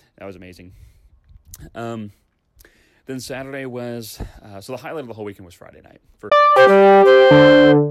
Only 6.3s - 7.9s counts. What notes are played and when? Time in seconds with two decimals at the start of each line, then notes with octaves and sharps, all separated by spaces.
6.31 D5
6.56 G4 C5
6.68 G3
7.05 C5
7.31 D3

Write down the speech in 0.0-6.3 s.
That was amazing. Um, then Saturday was uh, so the highlight of the whole weekend was Friday night for